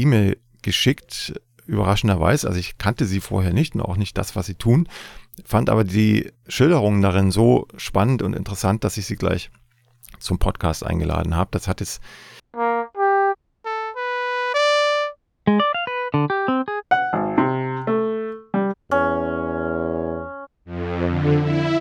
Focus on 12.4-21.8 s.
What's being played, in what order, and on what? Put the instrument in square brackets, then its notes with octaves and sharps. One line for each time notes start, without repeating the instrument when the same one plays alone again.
[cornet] A#3
G4
A4
B4
D5
[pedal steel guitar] G#3
D5
F5
B4
D3
G4
C4
G#4
[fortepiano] F#5
G#1
C3
A3
G3
[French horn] E2 [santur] C#4
[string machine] F2
D3
E4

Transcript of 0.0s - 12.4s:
E-Mail geschickt, überraschenderweise. Also ich kannte Sie vorher nicht und auch nicht das, was Sie tun, fand aber die Schilderungen darin so spannend und interessant, dass ich Sie gleich zum Podcast eingeladen habe. Das hat jetzt